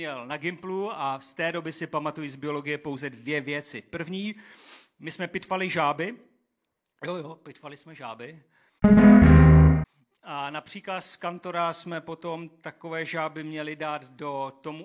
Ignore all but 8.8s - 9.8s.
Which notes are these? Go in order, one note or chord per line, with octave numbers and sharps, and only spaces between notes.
G#3
G#3 B3
D#2 D#3 E3 C4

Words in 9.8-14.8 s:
a například z kantora jsme potom takové žáby měli dát do tomu